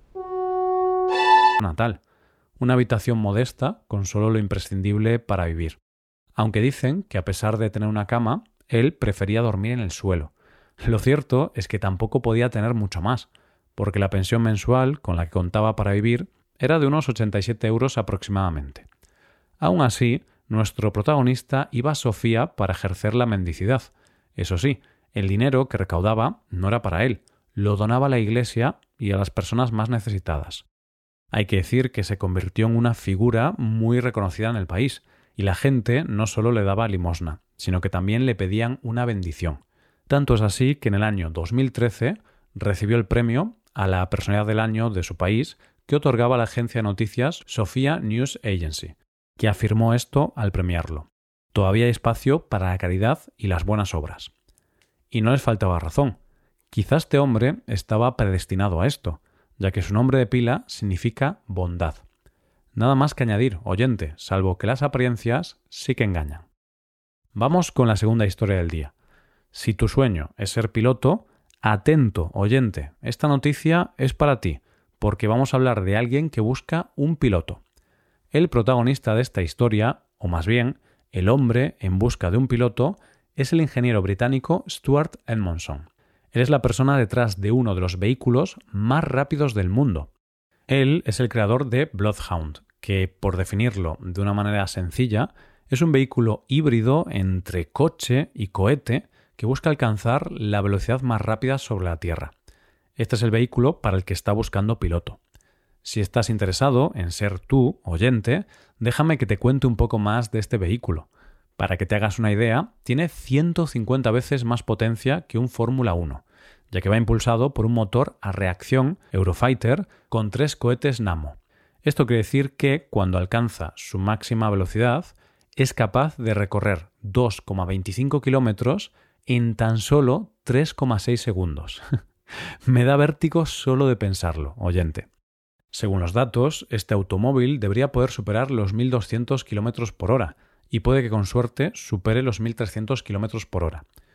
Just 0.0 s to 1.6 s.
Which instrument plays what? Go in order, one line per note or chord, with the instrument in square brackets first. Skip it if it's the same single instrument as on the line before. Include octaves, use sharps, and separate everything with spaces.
[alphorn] F#4
[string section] A5 B5